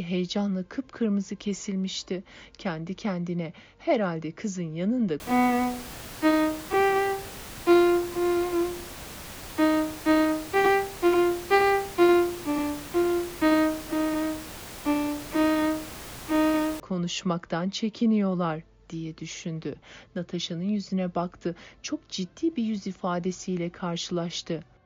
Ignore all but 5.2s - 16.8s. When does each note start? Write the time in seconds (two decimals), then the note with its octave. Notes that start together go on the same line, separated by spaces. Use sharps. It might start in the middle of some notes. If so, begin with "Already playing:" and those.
5.28 B3
6.23 D#4
6.72 G4
7.67 F4
8.15 F4
9.58 D#4
10.06 D#4
10.55 G4
11.03 F4
11.51 G4
11.99 F4
12.46 D4
12.94 F4
13.42 D#4
13.90 D#4
14.86 D4
15.33 D#4
16.30 D#4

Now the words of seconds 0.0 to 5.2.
heyecanla kıpkırmızı kesilmişti. Kendi kendine herhalde kızın yanında